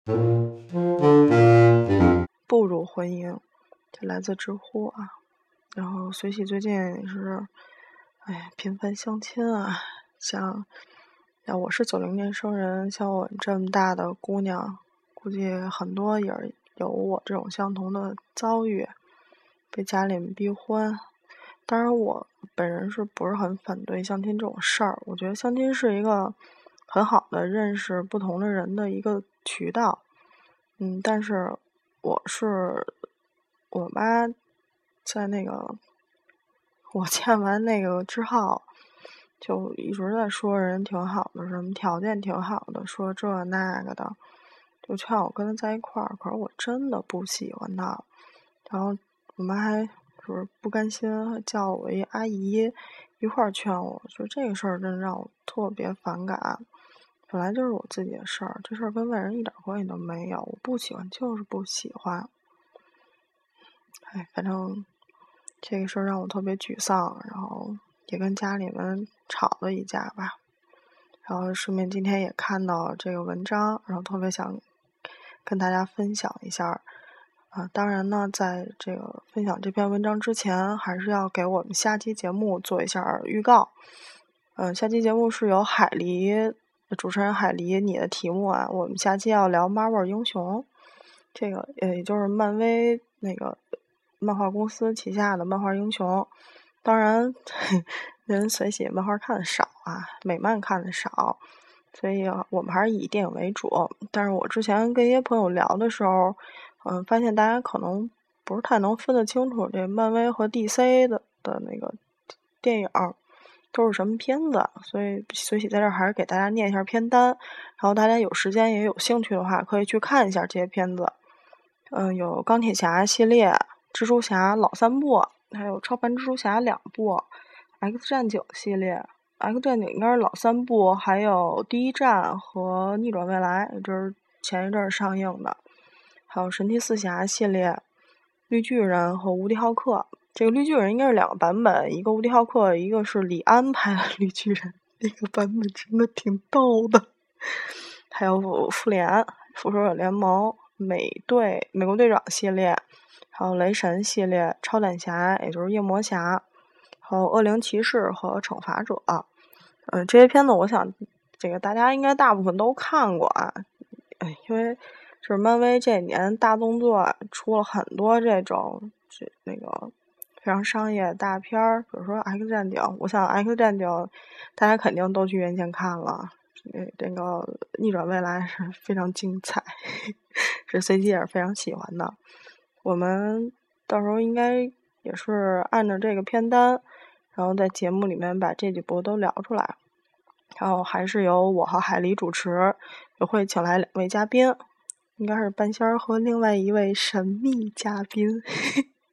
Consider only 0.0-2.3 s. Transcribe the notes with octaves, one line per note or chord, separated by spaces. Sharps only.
A2
A#2
F3
D3
A#2
G2
F2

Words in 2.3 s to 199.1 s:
步入婚姻，这来自知乎啊。然后随喜最近也是，哎，频繁相亲啊，像，像我是九零年生人，像我这么大的姑娘。估计很多也有我这种相同的遭遇，被家里面逼婚。当然，我本人是不是很反对相亲这种事儿？我觉得相亲是一个很好的认识不同的人的一个渠道。嗯，但是我是我妈在那个我见完那个之后，就一直在说人挺好的，什么条件挺好的，说这那个的。就劝我跟他在一块儿，可是我真的不喜欢他。然后我妈还就是不甘心，叫我一阿姨一块儿劝我。就这个事儿真让我特别反感。本来就是我自己的事儿，这事儿跟外人一点关系都没有。我不喜欢就是不喜欢。哎，反正这个事儿让我特别沮丧，然后也跟家里面吵了一架吧。然后顺便今天也看到这个文章，然后特别想。跟大家分享一下，啊，当然呢，在这个分享这篇文章之前，还是要给我们下期节目做一下预告。嗯，下期节目是由海狸 主持人海狸你的题目啊，我们下期要聊 Marvel 英雄，这个，也就是漫威那个漫画公司旗下的漫画英雄。当然，人随喜漫画看的少啊，美漫看的少。所以我们还是以电影为主，但是我之前跟一些朋友聊的时候，嗯，发现大家可能 不是太能分得清楚这漫威和 DC 的的那个 电影都是什么片子，所以所以在这儿还是给大家念一下片单，然后大家有时间也有兴趣的话，可以去看一下这些片子。嗯，有钢铁侠系列、蜘蛛侠老三部，还有超凡蜘蛛侠两部、X 战警系列。X 战警应该是老三部，还有第一站和逆转未来，这是前一阵上映的。还有神奇四侠系列，绿巨人和无敌浩克。这个绿巨人应该是两个版本，一个无敌浩克，一个是李安拍的绿巨人，那个版本真的挺逗的。还有复联、复仇者联盟、美队、美国队长系列，还有雷神系列、超胆侠，也就是夜魔侠，还有恶灵骑士和惩罚者。嗯，这些片子我想，这个大家应该大部分都看过啊。因为就是漫威这几年大动作出了很多这种这那个 非常商业大片儿，比如说《X 战警》，我想《X 战警》大家肯定都去院线看了。那这个《逆转未来》是非常精彩，是 C G 也是非常喜欢的。我们到时候应该也是按照这个片单。然后在节目里面把这几部都聊出来，然后还是由我和海狸主持，也会请来两位嘉宾，应该是半仙儿和另外一位神秘嘉宾。